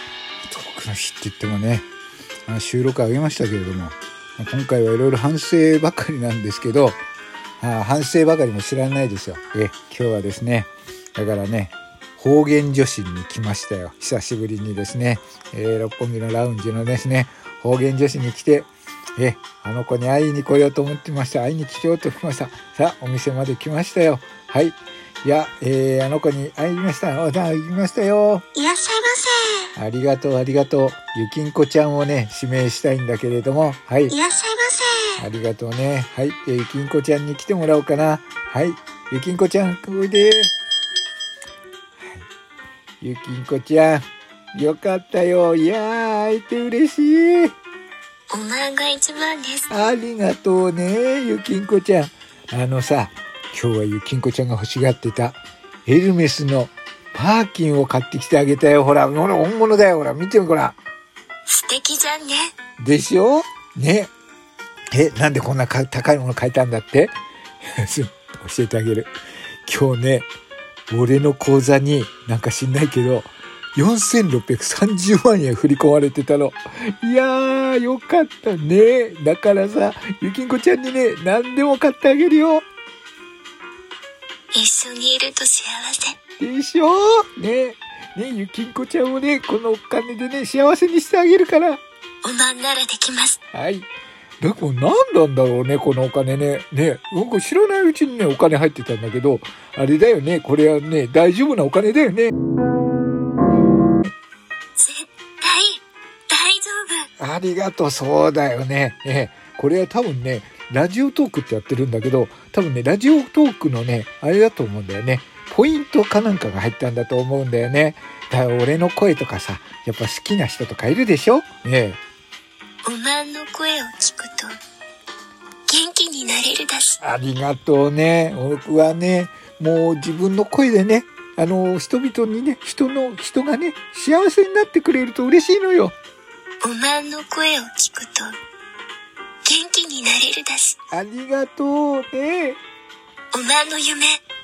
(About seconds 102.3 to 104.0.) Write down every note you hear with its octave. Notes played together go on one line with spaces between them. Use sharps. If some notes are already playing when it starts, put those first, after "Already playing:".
Already playing: F#1 E2 C3 E3
B3
D#2 C#3 E3 G3 F4
F4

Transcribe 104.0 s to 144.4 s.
絶対、大丈夫。ありがとう、そうだよね。ね、これは多分ね、ラジオトークってやってるんだけど、多分ね、ラジオトークのね、あれだと思うんだよね。ポイントかなんかが入ったんだと思うんだよね。だ俺の声とかさ、やっぱ好きな人とかいるでしょ？ねえ。おまんの声を聞くと、元気になれるだし。ありがとうね。僕はね、もう自分の声でね、あの、人々にね、人の、人がね、幸せになってくれると嬉しいのよ。おまんの声を聞くと、元気になれるだし。ありがとうね。おまんの夢、